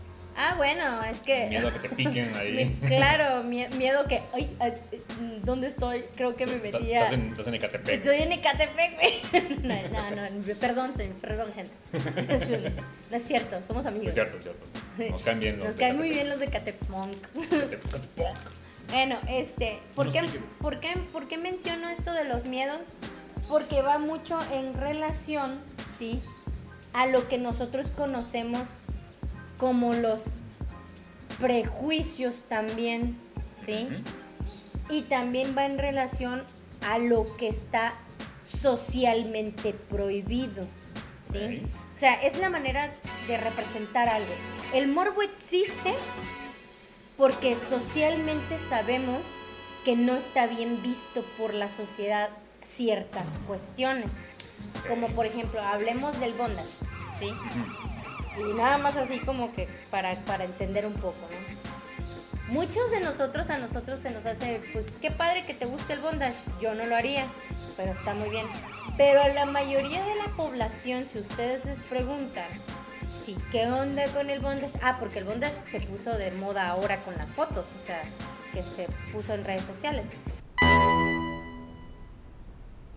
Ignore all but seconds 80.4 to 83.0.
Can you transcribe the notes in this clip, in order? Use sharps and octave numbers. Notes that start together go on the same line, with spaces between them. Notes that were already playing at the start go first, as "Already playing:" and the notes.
E2 B5